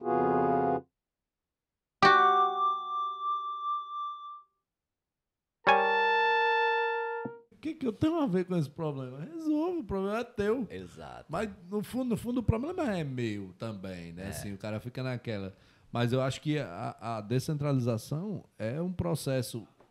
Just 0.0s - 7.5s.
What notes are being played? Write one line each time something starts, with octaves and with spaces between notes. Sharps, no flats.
F2 C#3 B3 F4 F#4 G#4
F#4 G4 D6
G3 A#4 C#5 G#5 A5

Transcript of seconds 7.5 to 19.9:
que, que eu tenho a ver com esse problema? Resolve, o problema é teu. Exato. Mas no fundo, no fundo, o problema é meu também, né? É. Assim, o cara fica naquela. Mas eu acho que a, a descentralização é um processo